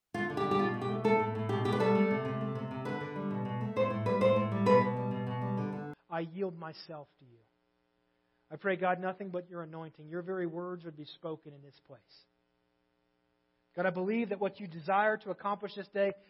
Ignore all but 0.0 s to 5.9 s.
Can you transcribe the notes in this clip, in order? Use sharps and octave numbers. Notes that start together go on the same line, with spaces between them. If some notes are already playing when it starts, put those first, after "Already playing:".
D3 F4
D3
G4
G3
G4
B2 F4
B2
G4
A3
A3 A4
A2
A2
B2 G4
B2 G4
B4
G3 A4
A3
C3
C3
A3
C3
C3
D3 B4
D3
G3
B2
B2
A3
A2 C5
A2
G3 B4
A2 C5
A2
G3
B2 B4
B2
G3
B2
B2
G3
D3
D3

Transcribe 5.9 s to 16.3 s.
I yield myself to you. I pray, God, nothing but your anointing, your very words would be spoken in this place. God, I believe that what you desire to accomplish this day